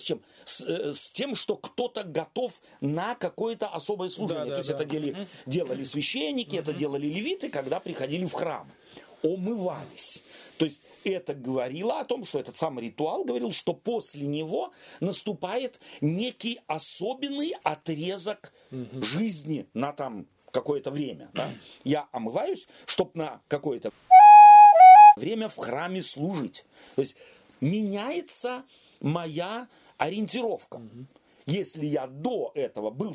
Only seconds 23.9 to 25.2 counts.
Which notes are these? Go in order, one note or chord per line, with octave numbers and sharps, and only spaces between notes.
F#5
G#5
E5
F#5
G#5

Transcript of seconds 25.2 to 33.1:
время в храме служить. То есть меняется моя ориентировка. Угу. Если я до этого был